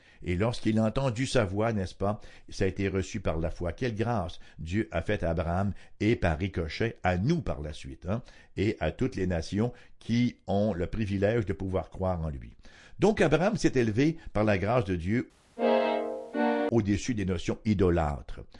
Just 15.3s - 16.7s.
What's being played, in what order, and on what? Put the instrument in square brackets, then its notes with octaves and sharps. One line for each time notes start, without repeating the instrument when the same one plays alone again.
[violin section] A#3 D#4 G#4 C5 E5
A#3 D4 F#4